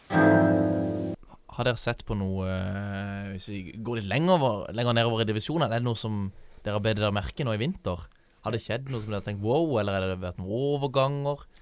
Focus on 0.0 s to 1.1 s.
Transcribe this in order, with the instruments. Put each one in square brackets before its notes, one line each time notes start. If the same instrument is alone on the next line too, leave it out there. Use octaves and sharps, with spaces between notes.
[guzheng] F2 G#2 E3 F3 G3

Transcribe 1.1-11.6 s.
Har dere sett på noe eh, Hvis vi går litt lenger, lenger nedover i divisjonen, er det noe som dere har bedt dere merke nå i vinter? Har det skjedd noe som dere har tenkt wow, eller har det vært noen overganger?